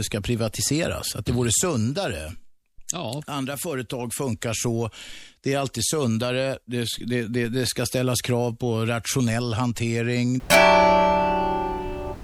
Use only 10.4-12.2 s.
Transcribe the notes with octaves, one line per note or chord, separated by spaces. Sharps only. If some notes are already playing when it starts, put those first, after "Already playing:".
F#3 D4 E4 G4